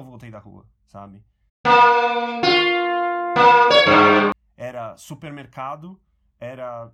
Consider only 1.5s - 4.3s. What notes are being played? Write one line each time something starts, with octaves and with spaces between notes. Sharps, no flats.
A#3
F4
A#3
C#5
G2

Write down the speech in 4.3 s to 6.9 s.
Era supermercado, era